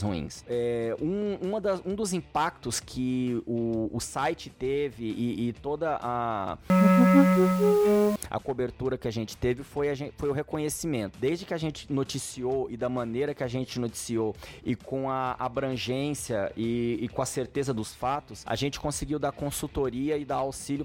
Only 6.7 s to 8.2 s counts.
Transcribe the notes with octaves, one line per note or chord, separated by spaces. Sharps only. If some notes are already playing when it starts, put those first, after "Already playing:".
Already playing: F#3
G#3
B3
C#4
F#4
G#4
G#3